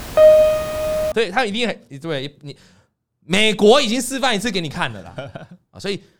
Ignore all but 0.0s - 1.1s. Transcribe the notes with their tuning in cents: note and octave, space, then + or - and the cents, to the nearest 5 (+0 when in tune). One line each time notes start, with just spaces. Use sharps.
D#5 -10